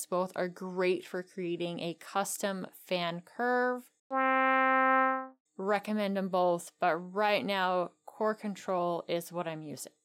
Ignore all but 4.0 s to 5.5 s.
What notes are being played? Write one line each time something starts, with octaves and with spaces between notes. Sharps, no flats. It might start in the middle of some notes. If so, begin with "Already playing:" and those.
C4